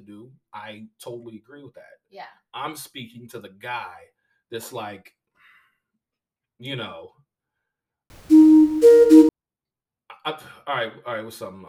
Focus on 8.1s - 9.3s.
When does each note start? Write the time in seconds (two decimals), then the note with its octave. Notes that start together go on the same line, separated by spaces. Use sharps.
8.30 D#4
8.82 A#4
9.10 D#4